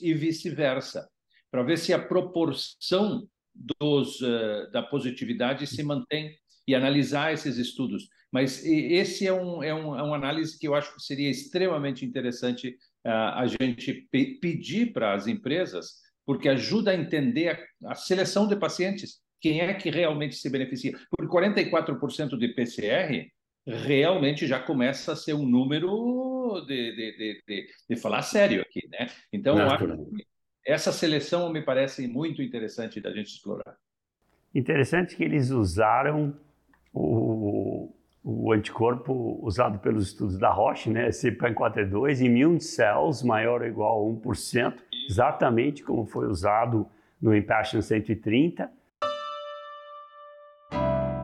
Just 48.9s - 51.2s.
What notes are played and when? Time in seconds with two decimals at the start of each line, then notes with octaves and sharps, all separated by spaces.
49.02 D5 E6
50.72 C2 F2 B3 D4 E4